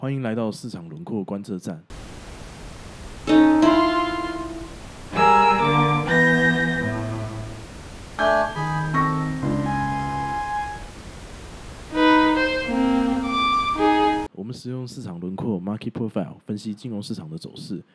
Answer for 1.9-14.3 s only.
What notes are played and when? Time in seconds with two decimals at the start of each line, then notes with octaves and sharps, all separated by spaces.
3.27 C#4 D#4 A4
3.62 E4 F4 C6
5.11 G3 G#4 A#4 E6
5.62 D3 A#3 D6
6.06 E3 B3 G6 A#6
6.81 A2
8.19 A3 D4 G#5 G6
8.55 D#3 G#4 G#5 B5
8.93 C4 A4 C#6 A#6
9.42 C#2 D4 C6
9.66 G#5
11.92 D#4 B4
12.37 C5
12.66 A#3 C4
13.27 D6
13.75 D#4 G#4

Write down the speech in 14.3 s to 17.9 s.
我们使用市场轮廓 （Market Profile） 分析金融市场的走势。